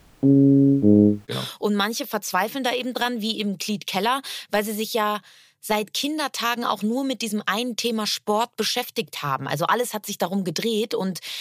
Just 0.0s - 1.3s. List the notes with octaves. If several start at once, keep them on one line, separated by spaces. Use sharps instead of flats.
C#3
G#2